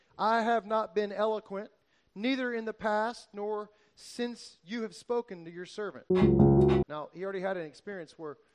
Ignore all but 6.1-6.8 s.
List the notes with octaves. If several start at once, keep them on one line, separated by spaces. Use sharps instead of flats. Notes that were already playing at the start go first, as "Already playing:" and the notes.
Already playing: F#3
C#2
C#2
F#4